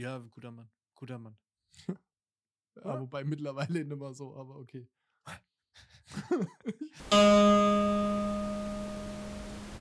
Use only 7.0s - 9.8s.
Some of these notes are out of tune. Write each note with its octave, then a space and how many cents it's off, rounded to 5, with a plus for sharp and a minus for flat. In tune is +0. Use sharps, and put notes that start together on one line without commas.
G#3 -20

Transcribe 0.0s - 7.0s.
Ja, guter Mann. Guter Mann. Ja, wobei mittlerweile nicht mehr so, aber okay. ich